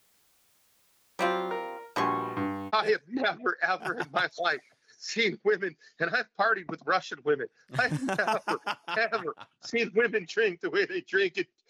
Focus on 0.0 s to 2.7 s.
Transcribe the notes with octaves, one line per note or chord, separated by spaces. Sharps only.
F#3 G3 C4 F4
A#4
A#1 B2 G3 G#5 C6 C#6
G2